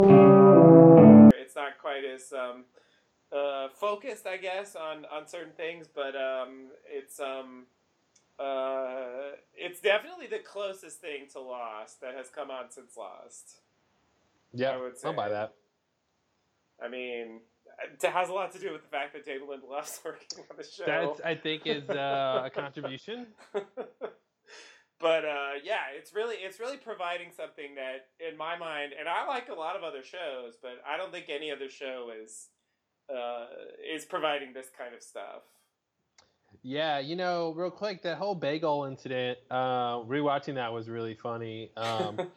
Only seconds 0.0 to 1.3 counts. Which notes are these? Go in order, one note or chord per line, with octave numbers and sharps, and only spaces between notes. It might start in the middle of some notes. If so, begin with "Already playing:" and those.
Already playing: G3
C#3
E3
A2 D3